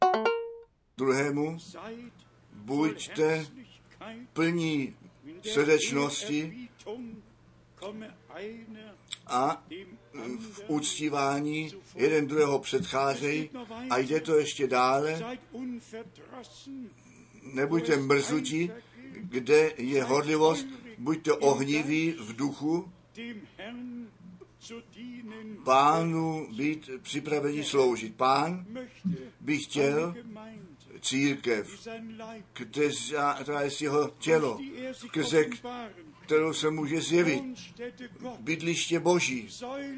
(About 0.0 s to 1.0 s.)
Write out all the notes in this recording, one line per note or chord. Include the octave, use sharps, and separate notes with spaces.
F#4
A3
A#4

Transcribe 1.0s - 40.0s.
druhému, buďte plní srdečnosti a v uctívání jeden druhého předcházejí a jde to ještě dále. Nebuďte mrzutí, kde je horlivost, buďte ohniví v duchu, pánu být připraveni sloužit. Pán by chtěl církev, která je jeho tělo, skrze kterou se může zjevit. Bydliště Boží,